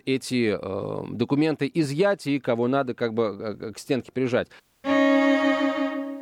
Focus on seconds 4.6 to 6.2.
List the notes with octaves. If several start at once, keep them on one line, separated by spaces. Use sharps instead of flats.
C#4 D#4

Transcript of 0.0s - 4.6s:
эти Э, документы изъять и кого надо как бы э, к стенке прижать.